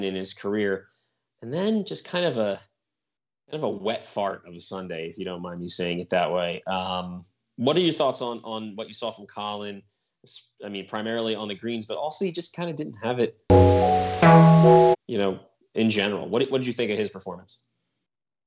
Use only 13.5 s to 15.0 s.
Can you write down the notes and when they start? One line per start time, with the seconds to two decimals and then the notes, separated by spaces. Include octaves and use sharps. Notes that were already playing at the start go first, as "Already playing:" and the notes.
Already playing: F#2 G#4 B4 D#5 G#5
13.82 A4 C#5 F#5
14.22 E3 G#4 D#5 G#5 C#6
14.63 F#4 B4 E5 G#5